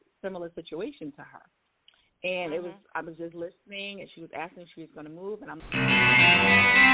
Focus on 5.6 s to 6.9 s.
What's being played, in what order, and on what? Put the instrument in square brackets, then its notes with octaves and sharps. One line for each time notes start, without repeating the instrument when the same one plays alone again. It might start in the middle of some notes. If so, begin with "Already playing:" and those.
[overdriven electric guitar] C2
B2
B2
F3
G2
B3
C4